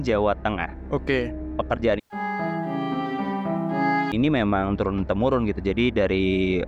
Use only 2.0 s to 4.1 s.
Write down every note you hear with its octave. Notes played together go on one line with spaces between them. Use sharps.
G3 G#4
E3
C#3 G4
C4
G3
E3
C#3 G#4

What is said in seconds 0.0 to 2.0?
Jawa Tengah. Oke. pekerjaan